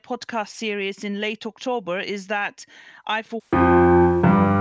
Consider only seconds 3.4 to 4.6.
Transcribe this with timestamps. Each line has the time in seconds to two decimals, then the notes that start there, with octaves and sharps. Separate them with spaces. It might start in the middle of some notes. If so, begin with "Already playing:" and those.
3.53 F2 F3
4.23 G2 G3